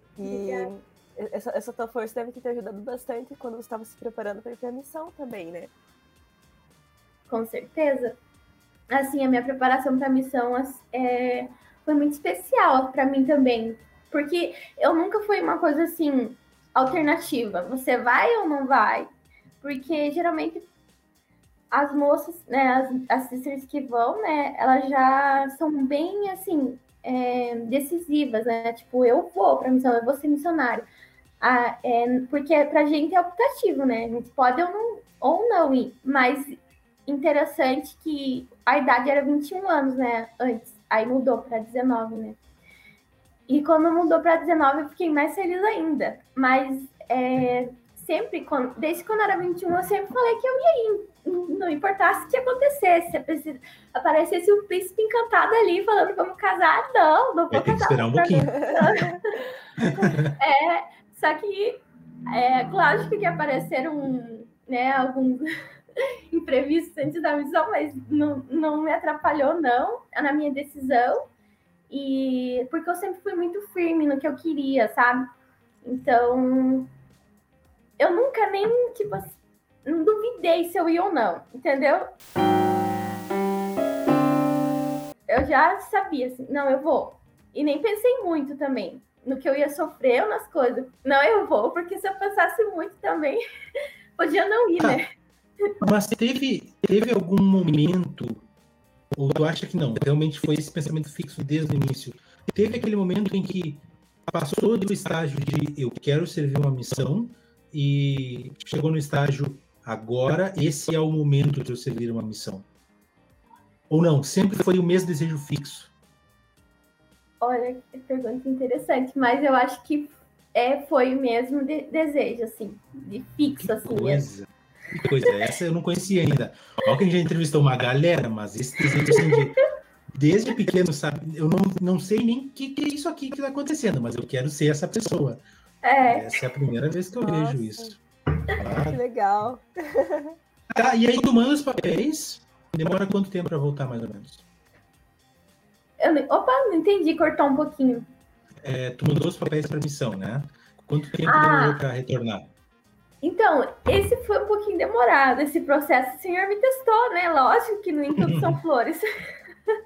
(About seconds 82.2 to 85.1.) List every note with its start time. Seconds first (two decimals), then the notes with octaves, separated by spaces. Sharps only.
82.36 G#2 F#3 G5
83.30 G3
83.77 C#4 D#5 E5
84.07 D3 C4 D4